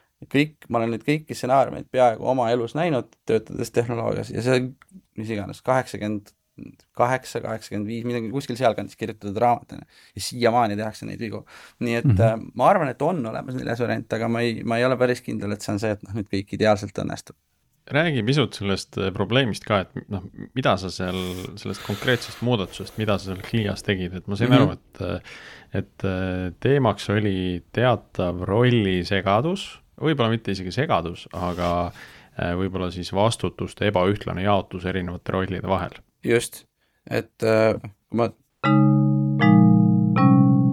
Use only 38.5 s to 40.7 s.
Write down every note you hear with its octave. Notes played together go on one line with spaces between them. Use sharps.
C#3 G#3 D#4
A#2 F3 G#3 D#4
C3 G3 C#4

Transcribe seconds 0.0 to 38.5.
kõik, ma olen neid kõiki stsenaariumeid peaaegu oma elus näinud, töötades tehnoloogias ja see, mis iganes, kaheksakümmend kaheksa, kaheksakümmend viis, midagi kuskil sealkandis kirjutatud raamat, on ju. ja siiamaani tehakse neid vigu. nii et mm -hmm. ma arvan, et on olemas neljas variant, aga ma ei, ma ei ole päris kindel, et see on see, et noh, nüüd kõik ideaalselt õnnestub. räägi pisut sellest äh, probleemist ka, et noh, mida sa seal, sellest konkreetsest muudatusest, mida sa seal Clias tegid, et ma sain mm -hmm. aru, et äh, et teemaks oli teatav rollisegadus, võib-olla mitte isegi segadus, aga võib-olla siis vastutuste ebaühtlane jaotus erinevate rollide vahel just, et äh, ma,